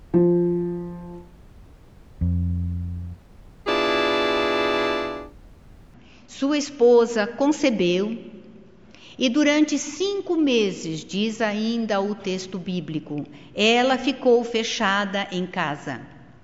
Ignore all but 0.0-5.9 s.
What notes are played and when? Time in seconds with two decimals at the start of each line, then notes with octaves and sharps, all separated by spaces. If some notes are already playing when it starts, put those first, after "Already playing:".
0.14 F3
2.21 F2
3.67 B2 D4 E4 F4 G#4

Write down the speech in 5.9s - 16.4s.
sua esposa concebeu, e durante cinco meses, diz ainda o texto bíblico, ela ficou fechada em casa